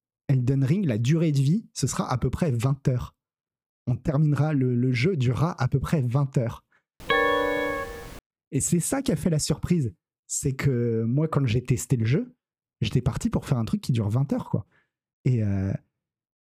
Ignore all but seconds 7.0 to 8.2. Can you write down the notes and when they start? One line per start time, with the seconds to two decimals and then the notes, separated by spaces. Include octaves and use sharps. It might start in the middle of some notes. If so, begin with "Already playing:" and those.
7.10 D4 A#4 B4 C#5 G5 A6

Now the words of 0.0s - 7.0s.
Elden Ring, la durée de vie, ce sera à peu près 20 heures. On terminera, le, jeu durera à peu près 20 heures.